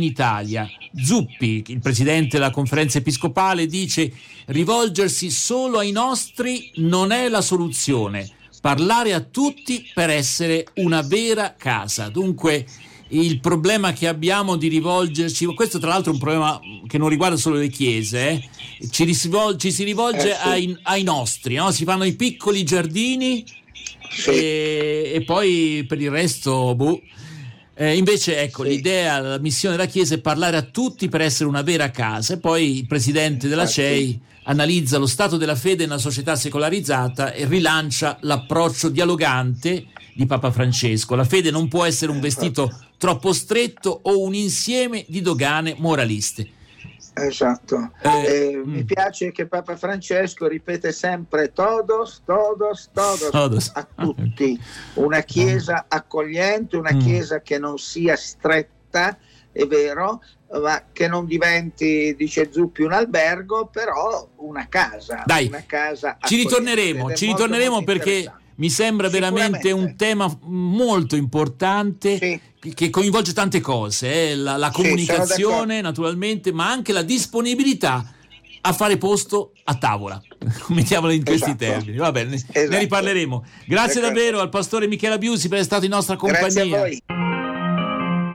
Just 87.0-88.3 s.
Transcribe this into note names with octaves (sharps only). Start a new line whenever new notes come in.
F3 G#4
A#4
C4 C5
D#5
F3 D#5
G#3 C4 D5
F3 C5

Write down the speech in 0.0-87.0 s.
Italia Zuppi, il presidente della conferenza episcopale, dice rivolgersi solo ai nostri non è la soluzione, parlare a tutti per essere una vera casa. Dunque il problema che abbiamo di rivolgerci, questo tra l'altro è un problema che non riguarda solo le chiese, eh? ci, risvol- ci, si rivolge eh sì. ai, ai, nostri, no? si fanno i piccoli giardini sì. e, e, poi per il resto... Boh, eh, invece, ecco, sì. l'idea, la missione della Chiesa è parlare a tutti per essere una vera casa. E poi il presidente della CEI analizza lo stato della fede nella società secolarizzata e rilancia l'approccio dialogante di Papa Francesco. La fede non può essere un vestito troppo stretto o un insieme di dogane moraliste. Esatto, eh, eh, mi piace che Papa Francesco ripete sempre todos, todos, todos, todos. a tutti, una chiesa accogliente, una mm. chiesa che non sia stretta, è vero, ma che non diventi, dice Zuppi, un albergo, però una casa. Dai, una casa ci ritorneremo, ci ritorneremo perché mi sembra veramente un tema molto importante sì. che coinvolge tante cose, eh? la, la, comunicazione sì, naturalmente, ma anche la disponibilità a fare posto a tavola, mettiamolo in questi esatto. termini, va bene, esatto. ne riparleremo. Grazie D'accordo. davvero al pastore Michele Abiusi per essere stato in nostra compagnia. A,